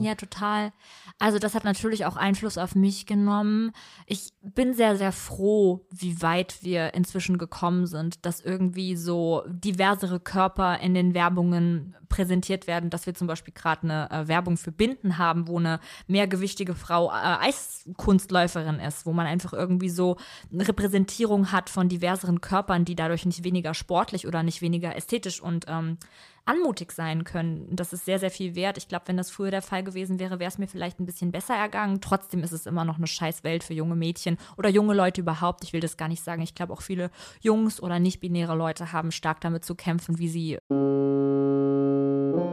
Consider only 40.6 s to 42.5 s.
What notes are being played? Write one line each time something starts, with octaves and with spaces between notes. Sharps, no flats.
C#3
E3
F3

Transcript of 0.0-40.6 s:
Ja, total. Also das hat natürlich auch Einfluss auf mich genommen. Ich bin sehr, sehr froh, wie weit wir inzwischen gekommen sind, dass irgendwie so diversere Körper in den Werbungen präsentiert werden, dass wir zum Beispiel gerade eine äh, Werbung für Binden haben, wo eine mehrgewichtige Frau äh, Eiskunstläuferin ist, wo man einfach irgendwie so eine Repräsentierung hat von diverseren Körpern, die dadurch nicht weniger sportlich oder nicht weniger ästhetisch und ähm, anmutig sein können. Das ist sehr, sehr viel wert. Ich glaube, wenn das früher der Fall gewesen wäre, wäre es mir vielleicht ein bisschen besser ergangen. Trotzdem ist es immer noch eine scheiß Welt für junge Mädchen oder junge Leute überhaupt. Ich will das gar nicht sagen. Ich glaube, auch viele Jungs oder nicht-binäre Leute haben stark damit zu kämpfen, wie sie